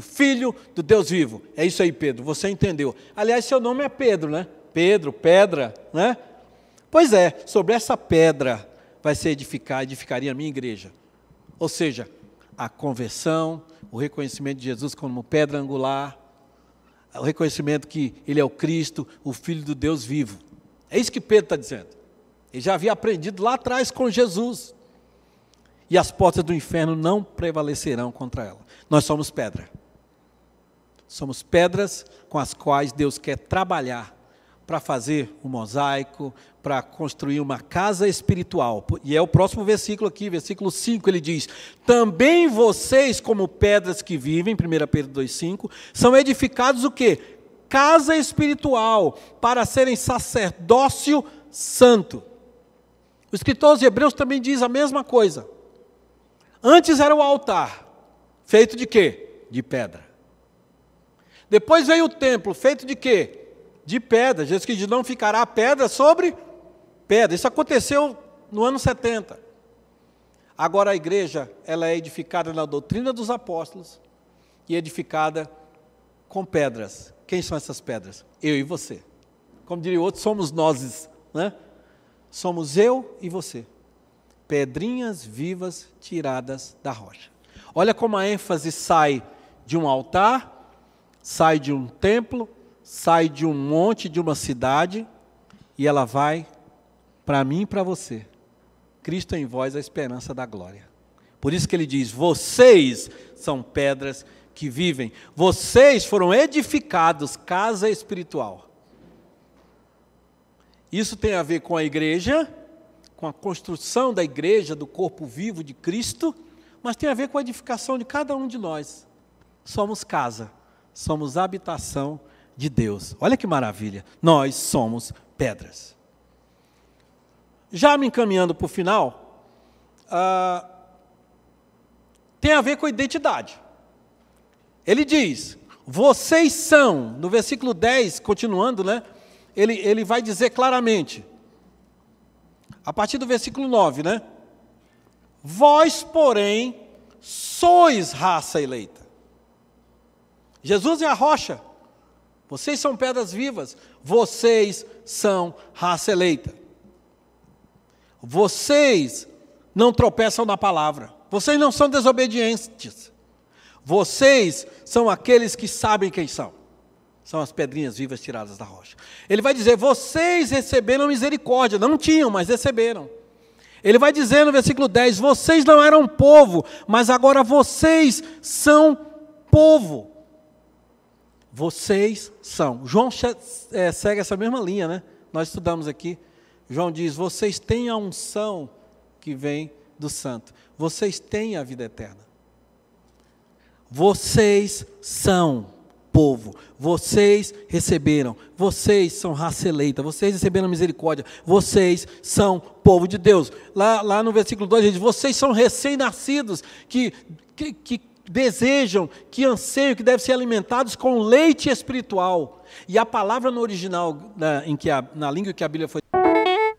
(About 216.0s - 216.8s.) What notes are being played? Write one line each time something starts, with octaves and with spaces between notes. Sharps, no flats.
F#4
E4 A4
A4
F#4
A4